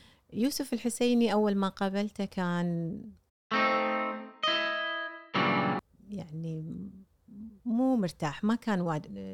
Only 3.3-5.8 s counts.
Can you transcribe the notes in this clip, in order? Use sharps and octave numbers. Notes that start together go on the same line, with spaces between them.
A3 C4 D#4
E4 D#5
G2 A#2 C#3 E3 F#3 G3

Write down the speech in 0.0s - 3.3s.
يوسف الحسيني أول ما قابلته كان